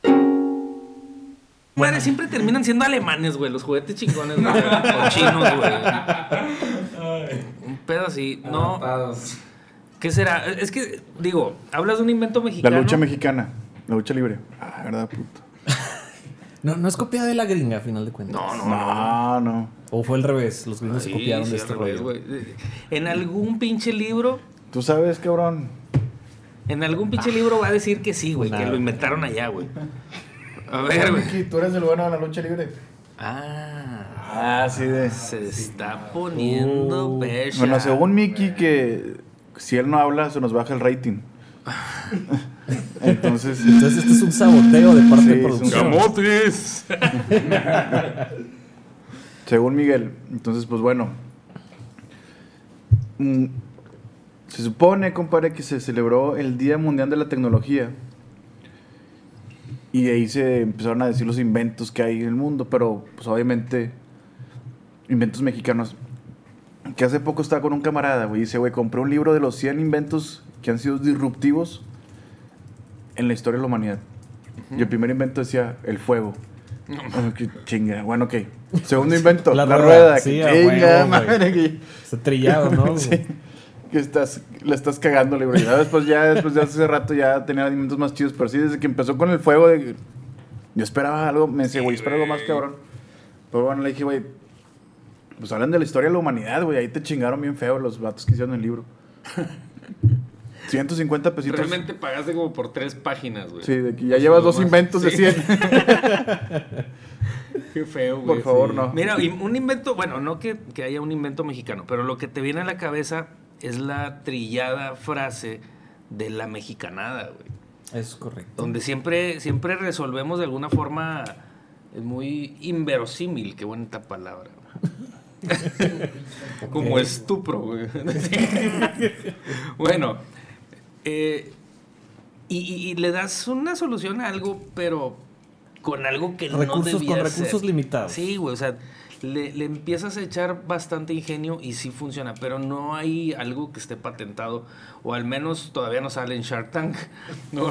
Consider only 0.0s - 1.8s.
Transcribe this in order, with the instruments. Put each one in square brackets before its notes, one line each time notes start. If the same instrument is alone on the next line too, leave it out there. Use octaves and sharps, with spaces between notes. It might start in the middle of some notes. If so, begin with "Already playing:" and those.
[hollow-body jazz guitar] C4 C#4 F#4 G#4 A#4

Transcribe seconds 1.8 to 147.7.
madre siempre terminan siendo alemanes, güey. Los juguetes chingones, güey. O chinos, güey. Un pedo así. No. ¿Qué será? Es que, digo, hablas de un invento La mexicano. lucha mexicana. La lucha libre. Ah, verdad, puto. No, no es copiada de la gringa, a final de cuentas. No, no, no. No, no. O fue al revés, los gringos Sí, se copiaron sí, de este revés, rollo. güey. En algún pinche libro, Tú sabes, cabrón. en algún pinche libro va a decir que sí, güey, que lo inventaron allá, güey. A ver, güey. Miki, tú eres el bueno de la lucha libre. Ah, Ah, sí, de. se está poniendo percha. Bueno, según Mickey, que si él no habla, se nos baja el rating. Entonces, Entonces, este es un saboteo de parte Sí, de producción. ¡Camotes! según Miguel, entonces, pues bueno. Mm, Se supone, compadre, que se celebró el Día Mundial de la Tecnología. Y ahí se empezaron a decir los inventos que hay en el mundo, pero pues obviamente inventos mexicanos. Que hace poco estaba con un camarada, güey, y dice, güey, compré un libro de los 100 inventos que han sido disruptivos en la historia de la humanidad. Y el primer invento decía el fuego. Ah, qué chinga. Bueno, ok. Segundo invento, la, La rueda. rueda, sí, chinga, madre, Está trillado, ¿no? Sí. Que estás, la estás cagando, güey. Ya después, ya después de hace rato ya tenía alimentos más chidos. Pero sí, desde que empezó con el fuego, de- yo esperaba algo. Me decía, güey, espera algo más cabrón. Pero bueno, le dije, güey, pues hablan de la historia de la humanidad, güey. Ahí te chingaron bien feo los vatos que hicieron el libro. 150 pesitos. Realmente pagaste como por tres páginas, güey. Sí, de que ya llevas dos Nomás. inventos de Sí. 100. Qué feo, güey. Por favor, Sí. no. Mira, un invento, bueno, no que, que haya un invento mexicano, pero lo que te viene a la cabeza es la trillada frase de la mexicanada, güey. Es correcto. Donde siempre, siempre resolvemos de alguna forma eh, muy inverosímil, qué bonita palabra. Como estupro, güey. bueno, eh, y, y- y le das una solución a algo, pero con algo que no debía con ser. recursos limitados. Sí, güey, o sea, le, le empiezas a echar bastante ingenio y sí funciona, pero no hay algo que esté patentado, o al menos todavía no sale en Shark Tank. No